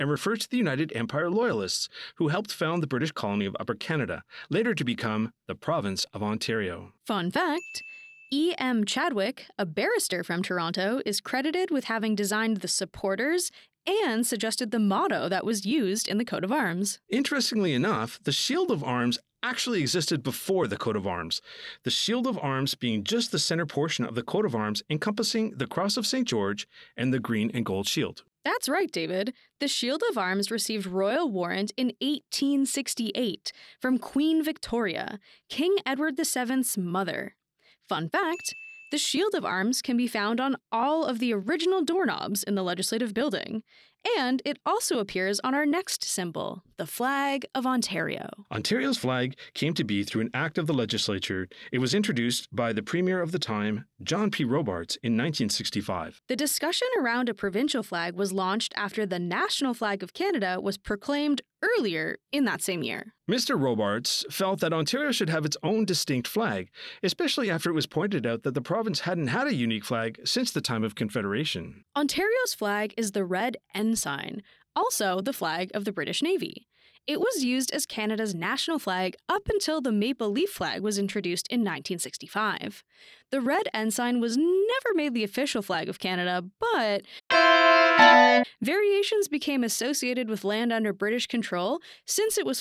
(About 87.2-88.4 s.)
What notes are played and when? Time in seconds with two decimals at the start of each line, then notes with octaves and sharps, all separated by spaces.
87.32 E4 F4 C5 E5
87.99 B3 D5 F5 A5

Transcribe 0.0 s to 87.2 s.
and refers to the United Empire Loyalists, who helped found the British colony of Upper Canada, later to become the province of Ontario. Fun fact E.M. Chadwick, a barrister from Toronto, is credited with having designed the supporters and suggested the motto that was used in the coat of arms. Interestingly enough, the Shield of Arms actually existed before the coat of arms, the Shield of Arms being just the center portion of the coat of arms encompassing the Cross of St. George and the green and gold shield. That's right, David. The Shield of Arms received royal warrant in 1868 from Queen Victoria, King Edward VII's mother. Fun fact the Shield of Arms can be found on all of the original doorknobs in the Legislative Building, and it also appears on our next symbol, the flag of Ontario. Ontario's flag came to be through an act of the legislature. It was introduced by the Premier of the time, John P. Robarts, in 1965. The discussion around a provincial flag was launched after the national flag of Canada was proclaimed earlier in that same year. Mr. Robarts felt that Ontario should have its own distinct flag, especially after it was pointed out that the province hadn't had a unique flag since the time of Confederation. Ontario's flag is the red ensign, also the flag of the British Navy. It was used as Canada's national flag up until the maple leaf flag was introduced in 1965. The red ensign was never made the official flag of Canada, but